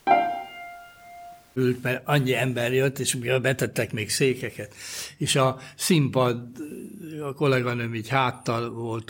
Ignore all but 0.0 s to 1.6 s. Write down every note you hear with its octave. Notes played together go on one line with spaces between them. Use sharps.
G5
F5